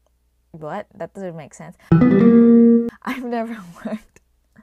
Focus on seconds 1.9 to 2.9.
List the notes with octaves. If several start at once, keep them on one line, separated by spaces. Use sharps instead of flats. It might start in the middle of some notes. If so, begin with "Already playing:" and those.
E3
B3
G3
A#3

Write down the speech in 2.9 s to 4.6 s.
I've never worked.